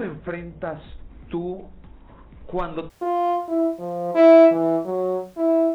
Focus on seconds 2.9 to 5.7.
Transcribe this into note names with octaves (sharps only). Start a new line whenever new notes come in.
F4
E4
F3
E4
E3
F#3
E4